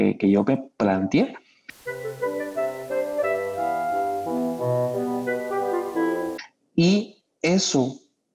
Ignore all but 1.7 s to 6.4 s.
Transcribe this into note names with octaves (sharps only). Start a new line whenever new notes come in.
C3 B4
A4
G3 D4 B4
D5
C3 E5
G3 D4 C5
D5
G2 E5
E3 B3 F5
G2
E3 B3
B2
G3 B3
B2 B4
G4
G3 B3
G4
F4
F2 E4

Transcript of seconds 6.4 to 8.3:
Y eso